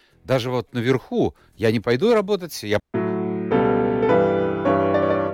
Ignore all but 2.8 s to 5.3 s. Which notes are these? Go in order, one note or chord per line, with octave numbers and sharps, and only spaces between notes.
A2 F#3
C#2 B2 G3 A4
A4
G2 E3 G3 B4
G2 E3 G3 C#5
D5
C#5
D5